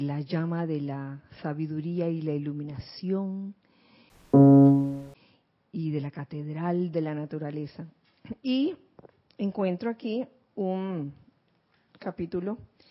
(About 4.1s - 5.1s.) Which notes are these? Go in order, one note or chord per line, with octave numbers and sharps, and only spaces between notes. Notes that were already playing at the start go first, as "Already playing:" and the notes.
C#3